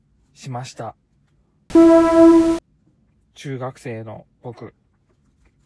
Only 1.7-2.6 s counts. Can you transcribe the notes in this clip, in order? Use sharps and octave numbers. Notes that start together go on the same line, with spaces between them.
E4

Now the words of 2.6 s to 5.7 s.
中学生の僕。